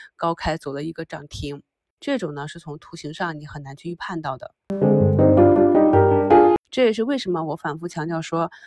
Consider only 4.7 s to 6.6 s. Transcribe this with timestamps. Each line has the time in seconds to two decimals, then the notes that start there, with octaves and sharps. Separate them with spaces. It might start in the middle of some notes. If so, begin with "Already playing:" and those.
Already playing: G3
4.82 D3 G#3 C4
5.01 G2
5.19 G3 C4 D#4
5.37 G3 D4 F4
5.56 G3 D4 F4
5.75 G3 D#4 G4
5.93 G2 G4 A#4
6.11 D4
6.30 D4 F4 G#4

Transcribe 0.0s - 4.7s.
高开，走了一个涨停。这种呢是从图形上你很难去预判到的。